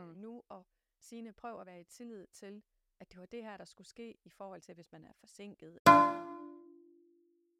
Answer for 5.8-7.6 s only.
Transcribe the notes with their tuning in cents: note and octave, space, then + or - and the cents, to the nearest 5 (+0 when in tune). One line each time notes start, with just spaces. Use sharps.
D4 +0 F4 -30